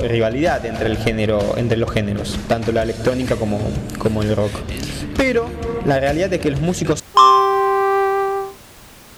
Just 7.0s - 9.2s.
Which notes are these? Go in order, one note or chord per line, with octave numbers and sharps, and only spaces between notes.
G4 C6 D6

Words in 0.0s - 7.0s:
rivalidad entre el género, entre los géneros, tanto la electrónica como, como el rock. Pero la realidad es que los músicos